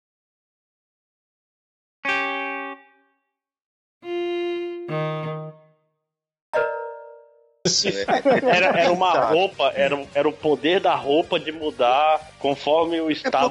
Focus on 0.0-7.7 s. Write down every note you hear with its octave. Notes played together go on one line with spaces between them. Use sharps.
C#4 G4
F4
D#3
A#4 B4 D5 D#5 A#5